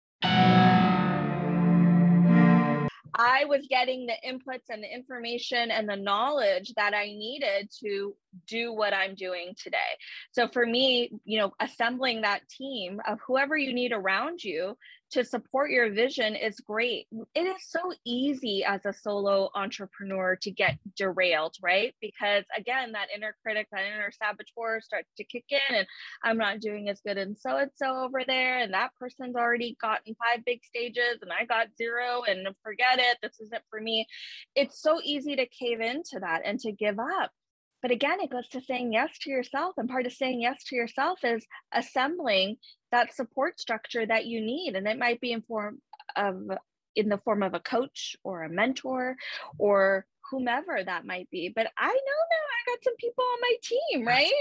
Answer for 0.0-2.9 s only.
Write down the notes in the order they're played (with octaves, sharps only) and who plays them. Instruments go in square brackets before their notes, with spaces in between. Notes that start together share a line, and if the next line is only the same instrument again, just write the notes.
[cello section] G#2 B2 F#3 [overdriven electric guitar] F3 F#5
[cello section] D2 D3
D3 A#3